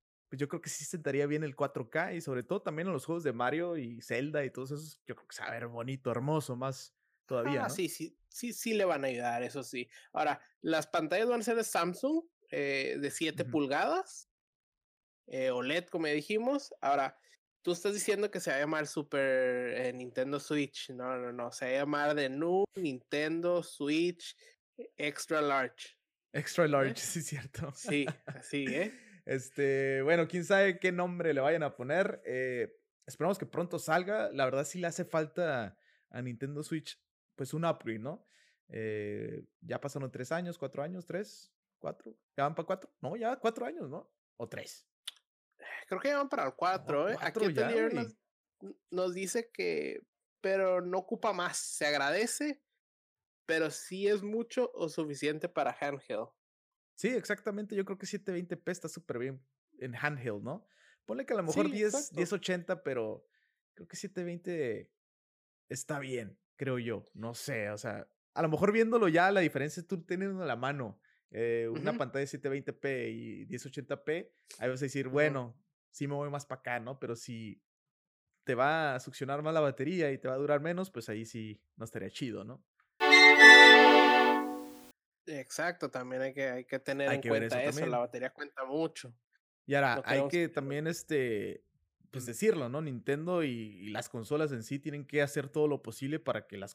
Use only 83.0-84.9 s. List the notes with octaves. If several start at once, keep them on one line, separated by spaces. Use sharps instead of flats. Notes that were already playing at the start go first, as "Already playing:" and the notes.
Already playing: D4 F#4 A4
A#6 C7
B3 D4 F#4 A4 A6 B6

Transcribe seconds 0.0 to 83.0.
pues yo creo que sí sentaría bien el 4K y sobre todo también en los juegos de Mario y Zelda y todos esos, yo creo que se va a ver bonito, hermoso, más todavía. Ah, sí, sí, sí, sí le van a ayudar, eso sí. Ahora, las pantallas van a ser de Samsung eh, de 7 pulgadas, eh, OLED, como dijimos. Ahora, tú estás diciendo que se va a llamar Super eh, Nintendo Switch. No, no, no, se va a llamar de New Nintendo Switch Extra Large. Extra Large, sí, cierto. Sí, así, ¿eh? Este, bueno, quién sabe qué nombre le vayan a poner. Eh, esperamos que pronto salga. La verdad sí le hace falta a Nintendo Switch, pues un upgrade, ¿no? Eh, ya pasaron tres años, cuatro años, tres, cuatro. ¿Ya van para cuatro? No, ya cuatro años, ¿no? O tres. Creo que ya van para el cuatro, ¿eh? Aquí nos, nos dice que, pero no ocupa más. Se agradece, pero sí es mucho o suficiente para handheld. Sí, exactamente. Yo creo que 720p está súper bien en handheld, ¿no? Ponle que a lo mejor 10, 1080, pero creo que 720 está bien, creo yo. No sé, o sea, a lo mejor viéndolo ya, la diferencia es tú teniendo en la mano eh, una pantalla de 720p y 1080p, ahí vas a decir, bueno, sí me voy más para acá, ¿no? Pero si te va a succionar más la batería y te va a durar menos, pues ahí sí no estaría chido, ¿no?